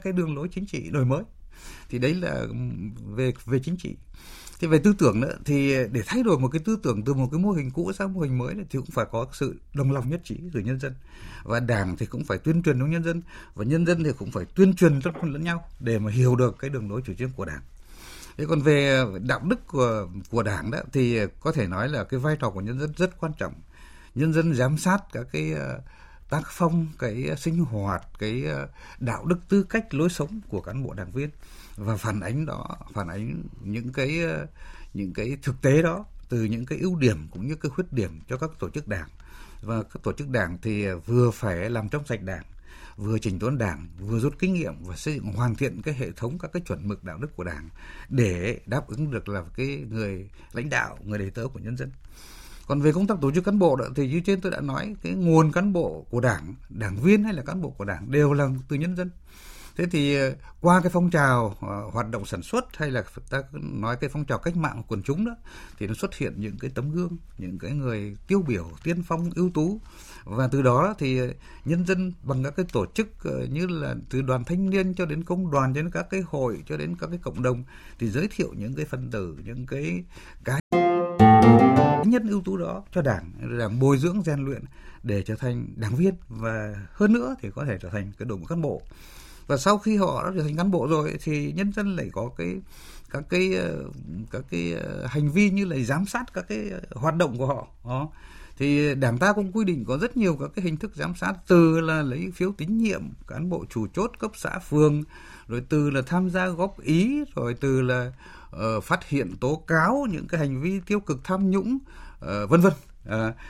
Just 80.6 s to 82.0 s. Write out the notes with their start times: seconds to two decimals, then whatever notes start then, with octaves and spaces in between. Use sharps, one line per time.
80.72 F3 F4
81.19 A2 A3
81.42 A#2 A#3
81.59 C3 C4
81.76 D3 D4